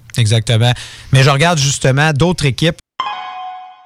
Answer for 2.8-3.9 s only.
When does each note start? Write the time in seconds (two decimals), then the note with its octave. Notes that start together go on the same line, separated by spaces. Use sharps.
3.00 C6
3.06 G#5
3.13 F#5